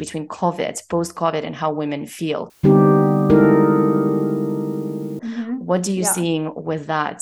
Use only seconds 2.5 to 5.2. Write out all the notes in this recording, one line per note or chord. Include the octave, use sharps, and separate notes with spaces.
D3 G3 B3 C4 D#4 G4
G#3 D#4 E4 A4 A#4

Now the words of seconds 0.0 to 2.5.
between COVID, post-COVID, and how women feel.